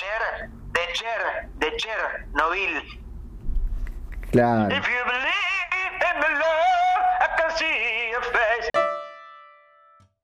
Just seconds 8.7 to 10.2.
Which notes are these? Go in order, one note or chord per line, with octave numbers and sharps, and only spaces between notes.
D5 E5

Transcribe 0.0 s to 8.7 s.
Cher, de Cher, de Cher, Novil. Claro. If you believe in the love, I can see your face.